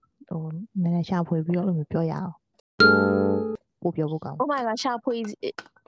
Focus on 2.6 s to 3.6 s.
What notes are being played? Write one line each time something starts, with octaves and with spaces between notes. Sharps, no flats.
G2 A3 G#4 A4 F6